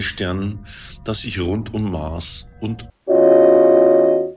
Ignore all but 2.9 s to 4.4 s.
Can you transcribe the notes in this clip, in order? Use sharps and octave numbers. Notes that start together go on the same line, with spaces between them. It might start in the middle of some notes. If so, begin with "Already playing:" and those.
E2 C#4 F4 F#4 C#5 D#5